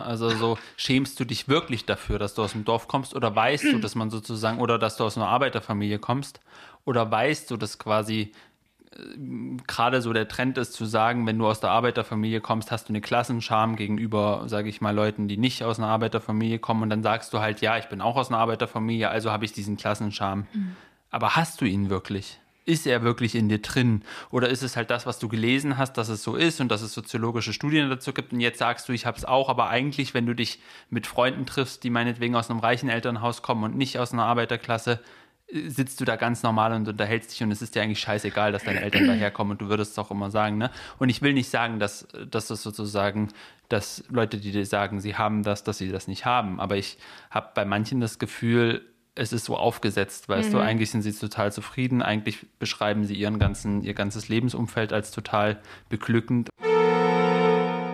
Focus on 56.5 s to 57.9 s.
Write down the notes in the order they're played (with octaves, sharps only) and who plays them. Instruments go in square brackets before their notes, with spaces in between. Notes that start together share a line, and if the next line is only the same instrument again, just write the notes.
[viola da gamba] F3 B3 A#4 [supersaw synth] A4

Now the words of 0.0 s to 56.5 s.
Also so schämst du dich wirklich dafür, dass du aus dem Dorf kommst oder weißt du, dass man sozusagen oder dass du aus einer Arbeiterfamilie kommst oder weißt du, dass quasi äh, gerade so der Trend ist zu sagen, wenn du aus der Arbeiterfamilie kommst, hast du eine Klassenscham gegenüber, sage ich mal, Leuten, die nicht aus einer Arbeiterfamilie kommen und dann sagst du halt, ja, ich bin auch aus einer Arbeiterfamilie, also habe ich diesen Klassenscham. Aber hast du ihn wirklich? Ist er wirklich in dir drin? Oder ist es halt das, was du gelesen hast, dass es so ist und dass es soziologische Studien dazu gibt und jetzt sagst du, ich habe es auch, aber eigentlich, wenn du dich mit Freunden triffst, die meinetwegen aus einem reichen Elternhaus kommen und nicht aus einer Arbeiterklasse, äh, sitzt du da ganz normal und unterhältst dich und es ist dir eigentlich scheißegal, dass deine Eltern daherkommen und du würdest es auch immer sagen, ne? Und ich will nicht sagen, dass, dass das sozusagen, dass Leute, die dir sagen, sie haben das, dass sie das nicht haben, aber ich habe bei manchen das Gefühl, es ist so aufgesetzt, weißt du, eigentlich sind sie total zufrieden, eigentlich beschreiben sie ihren ganzen, ihr ganzes Lebensumfeld als total beglückend.